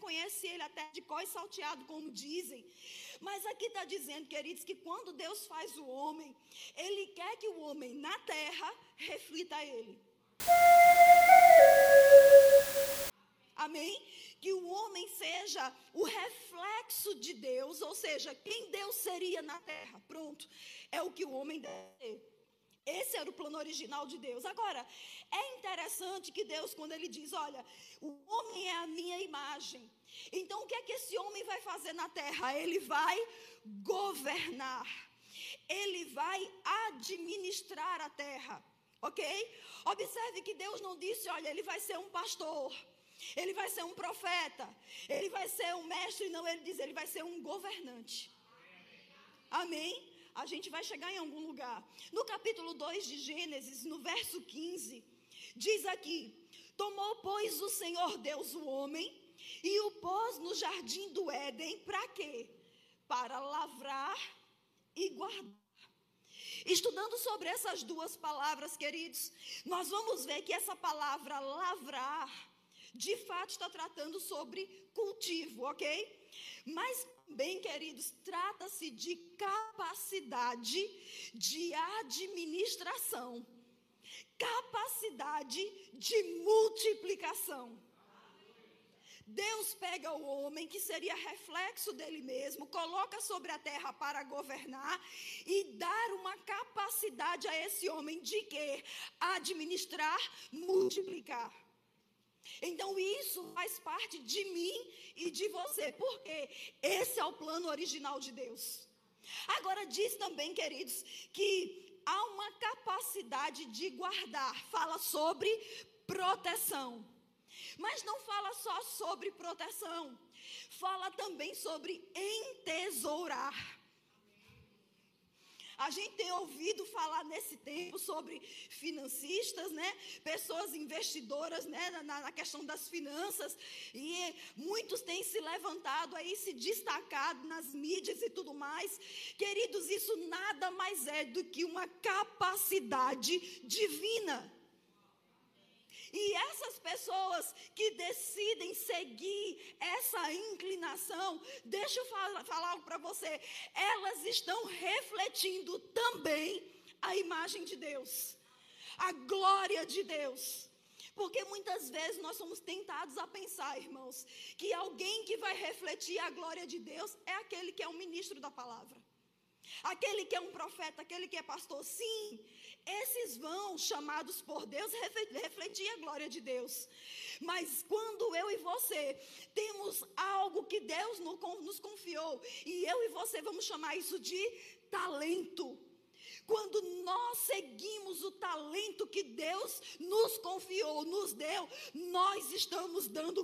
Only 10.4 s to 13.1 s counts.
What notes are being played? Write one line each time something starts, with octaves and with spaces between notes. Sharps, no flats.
F5
F#5
F5
E5
C#5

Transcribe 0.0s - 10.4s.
conhece ele até de cós salteado, como dizem. Mas aqui está dizendo, queridos, que quando Deus faz o homem, Ele quer que o homem na terra reflita ele.